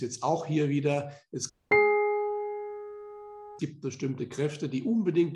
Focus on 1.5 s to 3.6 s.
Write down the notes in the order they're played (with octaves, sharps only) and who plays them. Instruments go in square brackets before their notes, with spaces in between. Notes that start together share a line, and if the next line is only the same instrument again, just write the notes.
[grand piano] G#4 C7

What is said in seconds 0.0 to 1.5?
jetzt auch hier wieder. Es